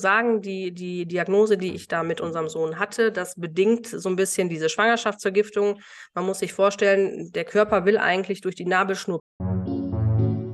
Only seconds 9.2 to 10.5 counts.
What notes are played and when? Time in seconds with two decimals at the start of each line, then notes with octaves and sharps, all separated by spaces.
9.40 F#2 A2
9.66 A3 C#4 F4
9.92 F2 A2
10.18 D#3 A3 C#4 F#4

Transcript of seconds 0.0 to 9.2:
sagen, die, die Diagnose, die ich da mit unserem Sohn hatte, das bedingt so ein bisschen diese Schwangerschaftsvergiftung. Man muss sich vorstellen, der Körper will eigentlich durch die Nabelschnur